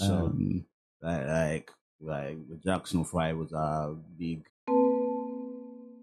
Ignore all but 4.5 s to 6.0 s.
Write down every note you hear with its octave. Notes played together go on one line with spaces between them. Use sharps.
A#3 C4 B4 A5